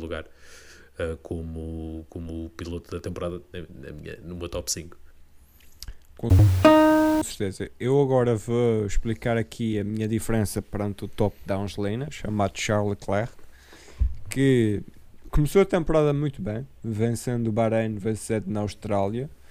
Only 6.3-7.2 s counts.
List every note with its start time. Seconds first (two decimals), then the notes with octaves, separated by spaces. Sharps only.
6.31 F#2
6.39 G#2
6.47 F#2
6.65 D#4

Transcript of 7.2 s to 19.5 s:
certeza. Eu agora vou explicar aqui a minha diferença perante o top da Angelina, chamado Charles Leclerc, que começou a temporada muito bem, vencendo o Bahrein, vencendo na Austrália,